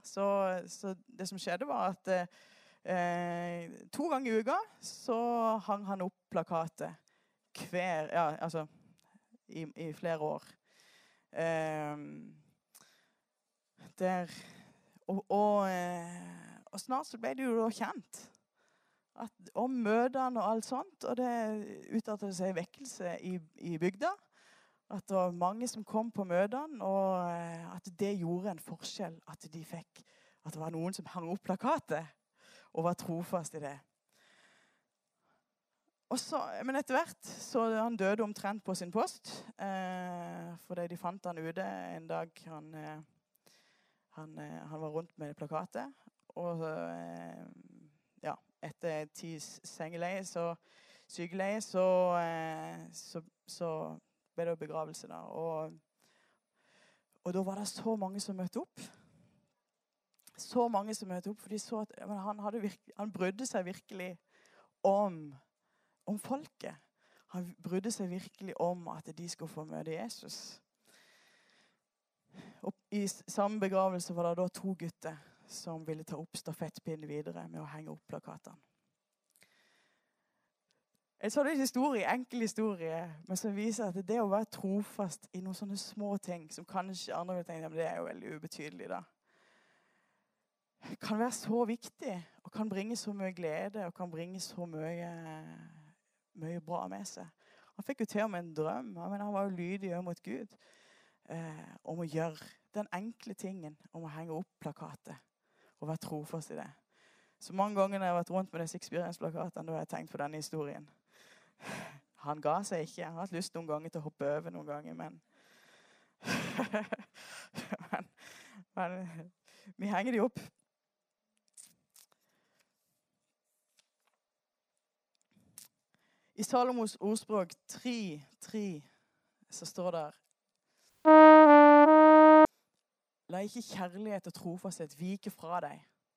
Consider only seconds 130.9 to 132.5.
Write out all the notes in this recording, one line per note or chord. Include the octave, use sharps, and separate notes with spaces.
D#4
D4
D#4